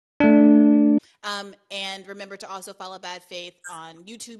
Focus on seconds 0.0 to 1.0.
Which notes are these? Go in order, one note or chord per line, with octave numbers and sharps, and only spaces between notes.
A3 D4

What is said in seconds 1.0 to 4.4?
Um, and remember to also follow Bad Faith on YouTube.